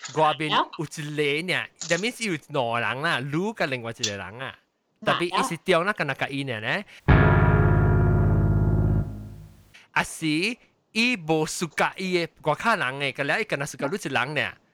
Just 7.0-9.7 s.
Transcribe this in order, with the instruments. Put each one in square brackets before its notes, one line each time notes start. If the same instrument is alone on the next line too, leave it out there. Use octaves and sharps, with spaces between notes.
[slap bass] G#1 F2 C#3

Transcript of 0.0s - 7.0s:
外边有一个呢，就 means 有两人啦，女กับ另外一个人啊。特别伊是掉那个那个伊呢呢，